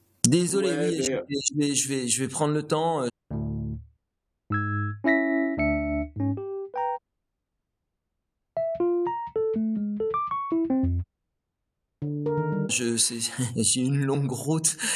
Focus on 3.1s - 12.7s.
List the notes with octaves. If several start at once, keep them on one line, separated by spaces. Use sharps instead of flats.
D2 A2
G#2 E6 G#6
C#4 E4 E5 A#6 B6
D2 D4 E5 C#7
G#2 C#4
G4
B4 G5 A#5
E5
F4
A#5
A4
A3
G#3
A4
D6
C#6
E4
C4
F2
D3
A#4
D#3
G3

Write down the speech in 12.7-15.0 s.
Je, j'ai une longue route.